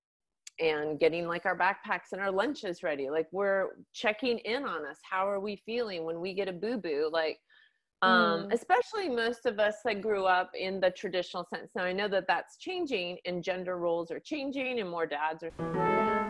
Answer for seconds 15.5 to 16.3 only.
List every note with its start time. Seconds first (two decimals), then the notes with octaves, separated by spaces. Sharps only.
15.59 E3
15.73 F#3 A4
15.86 G#3
15.97 A3
16.07 G#3